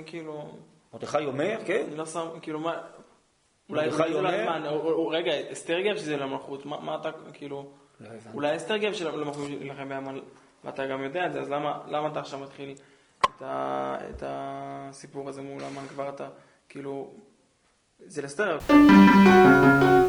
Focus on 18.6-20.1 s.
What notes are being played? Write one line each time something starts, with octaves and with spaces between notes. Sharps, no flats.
D4
G3
G3
F#4
C#3
C#3
F#4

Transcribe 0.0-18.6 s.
כאילו... מרדכי אומר, כן? אני לא שם, כאילו, מה... אולי מרדכי אומר... רגע, אסתר הגיע שזה למלכות, מה אתה, כאילו... לא. אולי אסתר גב לא יכולים להילחם בהמן, ואתה גם יודע את זה, אז למה, אתה עכשיו מתחיל את, הסיפור הזה מול המן כבר אתה, כאילו, זה לאסתר,